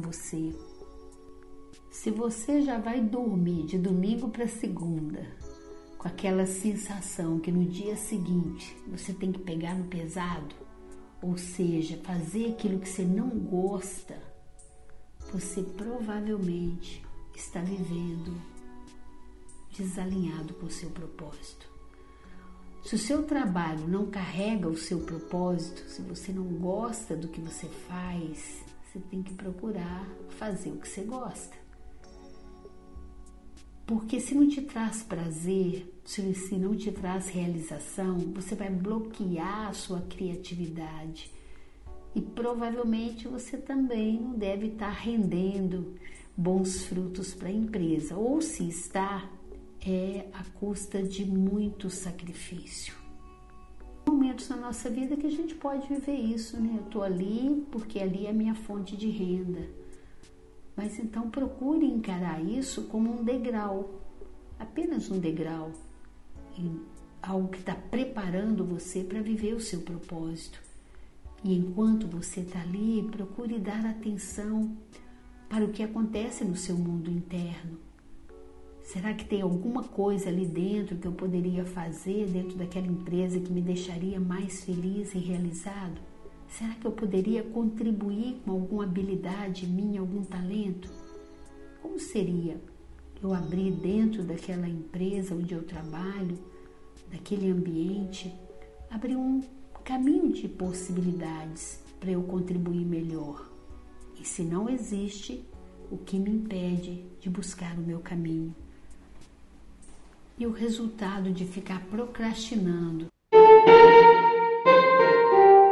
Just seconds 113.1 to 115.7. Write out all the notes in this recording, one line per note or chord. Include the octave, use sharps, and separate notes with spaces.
A4
A#4
C5
A#4
G4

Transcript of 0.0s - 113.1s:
você. Se você já vai dormir de domingo para segunda, com aquela sensação que no dia seguinte você tem que pegar no pesado, ou seja, fazer aquilo que você não gosta, você provavelmente está vivendo desalinhado com o seu propósito. Se o seu trabalho não carrega o seu propósito, se você não gosta do que você faz, você tem que procurar fazer o que você gosta. Porque se não te traz prazer, se não te traz realização, você vai bloquear a sua criatividade. E provavelmente você também não deve estar rendendo bons frutos para a empresa. Ou se está, é a custa de muito sacrifício. Momentos na nossa vida que a gente pode viver isso, né? Eu estou ali porque ali é a minha fonte de renda. Mas então procure encarar isso como um degrau, apenas um degrau, algo que está preparando você para viver o seu propósito. E enquanto você está ali, procure dar atenção para o que acontece no seu mundo interno Será que tem alguma coisa ali dentro que eu poderia fazer dentro daquela empresa que me deixaria mais feliz e realizado? Será que eu poderia contribuir com alguma habilidade minha, algum talento? Como seria eu abrir dentro daquela empresa onde eu trabalho, daquele ambiente, abrir um caminho de possibilidades para eu contribuir melhor? E se não existe, o que me impede de buscar o meu caminho? E o resultado de ficar procrastinando,